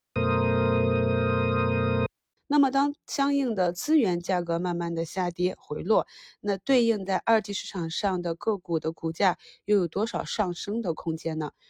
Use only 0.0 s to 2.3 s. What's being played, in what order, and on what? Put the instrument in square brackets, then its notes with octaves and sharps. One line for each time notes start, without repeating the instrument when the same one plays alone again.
[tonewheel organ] F#2 B2 A3 A#4 C5 D#6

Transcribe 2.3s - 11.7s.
那么当相应的资源价格慢慢的下跌回落，那对应在二级市场上的个股的股价又有多少上升的空间呢？